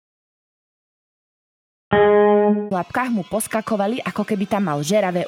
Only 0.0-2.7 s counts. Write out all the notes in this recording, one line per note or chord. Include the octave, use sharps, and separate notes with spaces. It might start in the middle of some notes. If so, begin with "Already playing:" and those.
G#3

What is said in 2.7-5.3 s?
labkách mu poskakovali, ako keby tam mal žeravé